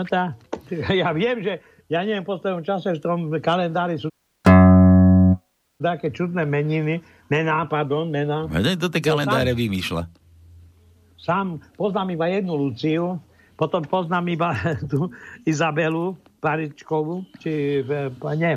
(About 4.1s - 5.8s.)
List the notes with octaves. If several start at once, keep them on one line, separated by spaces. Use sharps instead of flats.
F#2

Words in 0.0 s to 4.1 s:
tá, ja viem, že ja neviem, po tom čase v tom kalendári sú